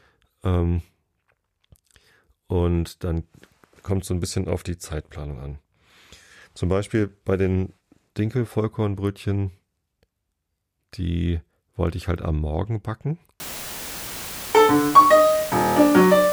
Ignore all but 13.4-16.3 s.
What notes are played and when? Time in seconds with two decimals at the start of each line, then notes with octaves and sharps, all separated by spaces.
14.55 A4
14.69 D3
14.95 C#6
15.10 D#5
15.52 D#1
15.76 D4
15.95 F#3
16.11 D5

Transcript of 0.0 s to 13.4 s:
Ähm, und dann kommt so ein bisschen auf die Zeitplanung an. Zum Beispiel bei den Dinkel-Vollkornbrötchen, die wollte ich halt am Morgen backen.